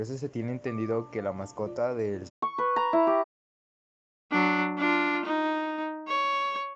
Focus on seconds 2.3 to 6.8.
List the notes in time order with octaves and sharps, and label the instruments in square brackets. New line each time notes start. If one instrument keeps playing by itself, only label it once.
[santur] C#6
B4
A#5
E4
G4
[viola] F#3 D4
D4 F4
D#4
C#5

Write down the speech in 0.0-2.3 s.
eso se tiene entendido que la mascota del